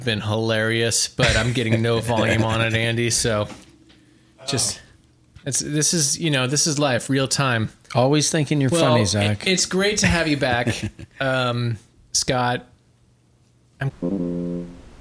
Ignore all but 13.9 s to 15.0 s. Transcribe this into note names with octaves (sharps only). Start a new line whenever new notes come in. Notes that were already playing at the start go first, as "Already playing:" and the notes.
F2
G2
F2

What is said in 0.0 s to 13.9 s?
been hilarious, but I'm getting no volume on it, Andy. So just it's this is you know this is life, real time. Always thinking you're Well, funny, Zack. it- it's great to have you back, um, Scott. I'm